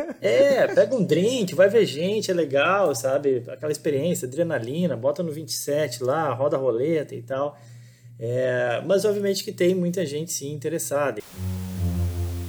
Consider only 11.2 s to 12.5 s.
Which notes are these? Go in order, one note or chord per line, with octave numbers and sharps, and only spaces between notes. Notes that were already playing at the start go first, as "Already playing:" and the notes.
F#2
F2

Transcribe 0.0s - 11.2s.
É, pega um drink, vai ver gente, é legal, sabe? Aquela experiência, adrenalina, bota no 27 lá, roda a roleta e tal. É, mas obviamente que tem muita gente sim interessada.